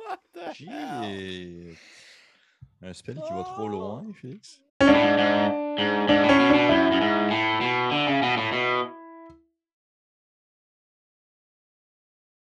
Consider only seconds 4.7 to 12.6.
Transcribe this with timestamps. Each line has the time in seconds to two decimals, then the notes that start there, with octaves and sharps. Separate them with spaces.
4.81 C#4
4.87 G#2 D4
4.94 A2
5.02 G#2
5.18 G#2
5.78 G#2
6.08 G#2 D4
6.24 A2
6.29 C#4
6.39 B2
6.50 B2 D4
6.69 F#2 E4
6.92 F#2
7.01 G#2
7.30 A2
7.61 B2
7.91 D3
8.07 C#3
8.22 B2
8.37 A2
8.52 B2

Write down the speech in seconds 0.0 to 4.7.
What the Shit. Un spell qui va trop loin, Félix.